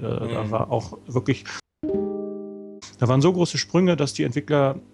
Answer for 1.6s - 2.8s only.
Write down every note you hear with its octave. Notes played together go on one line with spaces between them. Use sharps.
D#4
G4
G#3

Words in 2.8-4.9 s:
da waren so große Sprünge, dass die Entwickler